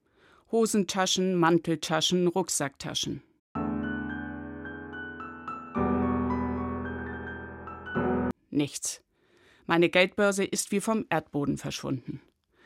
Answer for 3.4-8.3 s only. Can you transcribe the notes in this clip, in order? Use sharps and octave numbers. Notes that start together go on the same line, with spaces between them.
E2 D3 A3 E6
F#6
G6
G6
F#6
E6
E6
E1 E2 B2 G3 D6
C#6
B5
C#6
G6
G6
A6
G6
G6
E6
F#6
E1 E2 B2 F#3 B3 E6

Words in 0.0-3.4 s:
Hosentaschen, Manteltaschen, Rucksacktaschen.